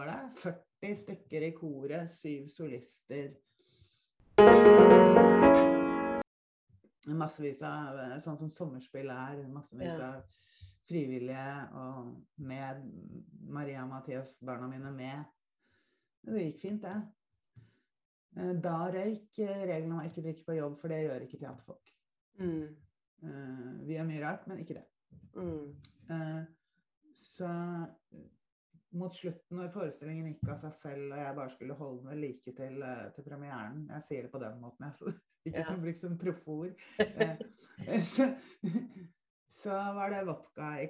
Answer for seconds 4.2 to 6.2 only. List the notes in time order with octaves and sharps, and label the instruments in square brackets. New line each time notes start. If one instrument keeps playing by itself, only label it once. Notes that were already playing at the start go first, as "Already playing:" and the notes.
[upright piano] G#3
A#3
G#3
G#3
F#3 A#3
F#3 A#3
A#3 C#4
C#4 E4